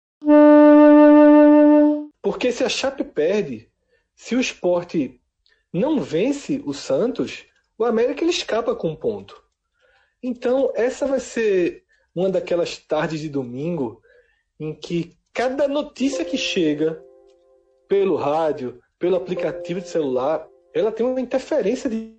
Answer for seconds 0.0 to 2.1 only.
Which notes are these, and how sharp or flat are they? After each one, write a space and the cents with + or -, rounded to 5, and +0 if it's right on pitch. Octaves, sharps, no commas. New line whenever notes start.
D4 +20